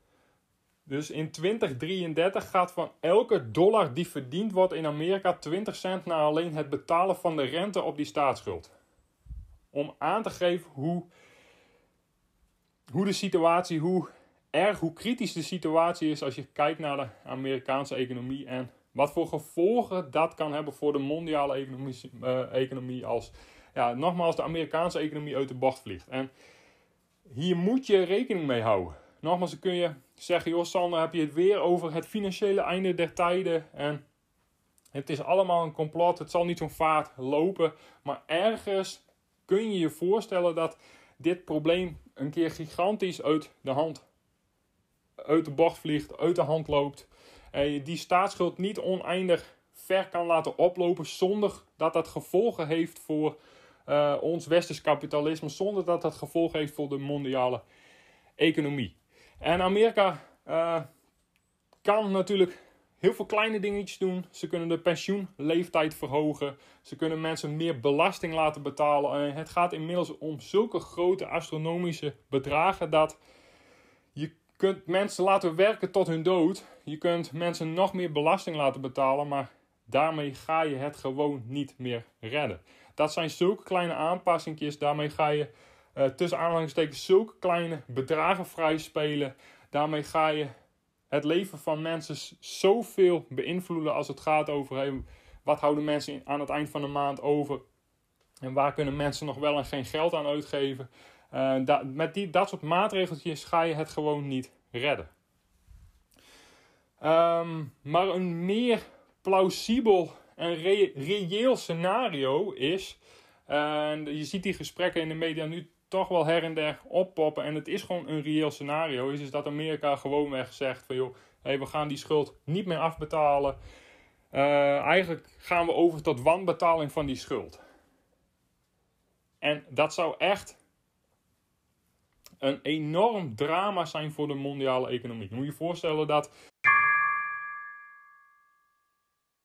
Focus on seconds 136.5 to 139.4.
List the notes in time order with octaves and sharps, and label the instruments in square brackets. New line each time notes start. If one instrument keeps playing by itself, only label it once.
[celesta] C#6 D6 G#6 A6 C7 D7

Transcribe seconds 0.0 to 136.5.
Dus in 2033 gaat van elke dollar die verdiend wordt in Amerika 20 cent naar alleen het betalen van de rente op die staatsschuld om aan te geven hoe, hoe de situatie, hoe erg, hoe kritisch de situatie is als je kijkt naar de Amerikaanse economie en wat voor gevolgen dat kan hebben voor de mondiale economie, uh, economie als, ja, nogmaals, de Amerikaanse economie uit de bocht vliegt. En hier moet je rekening mee houden. Nogmaals, dan kun je zeggen, joh Sander, heb je het weer over het financiële einde der tijden en het is allemaal een complot, het zal niet zo'n vaart lopen, maar ergens kun je je voorstellen dat dit probleem een keer gigantisch uit de hand, uit de bocht vliegt, uit de hand loopt. En je die staatsschuld niet oneindig ver kan laten oplopen zonder dat dat gevolgen heeft voor uh, ons westers kapitalisme, zonder dat dat gevolgen heeft voor de mondiale economie. En Amerika uh, kan natuurlijk heel veel kleine dingetjes doen. Ze kunnen de pensioenleeftijd verhogen. Ze kunnen mensen meer belasting laten betalen. En het gaat inmiddels om zulke grote astronomische bedragen dat je kunt mensen laten werken tot hun dood. Je kunt mensen nog meer belasting laten betalen, maar daarmee ga je het gewoon niet meer redden. Dat zijn zulke kleine aanpassingjes. Daarmee ga je uh, tussen aanhalingstekens zulke kleine bedragen vrij spelen. Daarmee ga je het leven van mensen zoveel beïnvloeden als het gaat over wat houden mensen aan het eind van de maand over en waar kunnen mensen nog wel en geen geld aan uitgeven. Dat, met die, dat soort maatregeltjes ga je het gewoon niet redden. Um, maar een meer plausibel en re reëel scenario is. Uh, je ziet die gesprekken in de media nu toch wel her en der oppoppen. En het is gewoon een reëel scenario. Is, is dat Amerika gewoonweg zegt van joh, hey, we gaan die schuld niet meer afbetalen. Uh, eigenlijk gaan we over tot wanbetaling van die schuld. En dat zou echt een enorm drama zijn voor de mondiale economie. Je moet je voorstellen dat